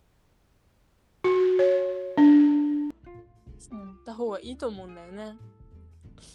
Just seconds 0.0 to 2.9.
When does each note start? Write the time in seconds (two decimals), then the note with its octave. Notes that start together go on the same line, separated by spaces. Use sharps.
1.24 F#4
1.59 C#5
2.18 D4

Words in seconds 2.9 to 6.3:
うんた方がいいと思うんだよね。